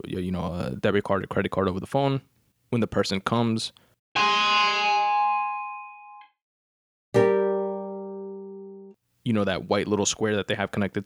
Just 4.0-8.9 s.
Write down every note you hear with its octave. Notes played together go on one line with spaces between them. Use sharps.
G#5 C6
G3 G4 A#4